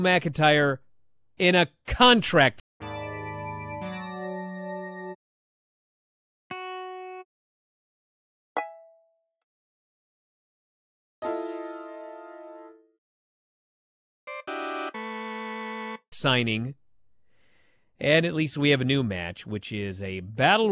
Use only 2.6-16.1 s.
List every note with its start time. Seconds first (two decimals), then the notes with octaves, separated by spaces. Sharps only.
2.80 D#2 G#2 D5 A5 B5 D7
3.81 F#3 D5 A5 A#6
6.51 F#4
8.57 E5 G#5
11.22 E4 F4 A4 D#5
14.27 C5 D5
14.47 D4 E4 F#4 G4 D#5
14.94 A3 B4 C#6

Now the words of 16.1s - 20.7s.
signing. And at least we have a new match, which is a battle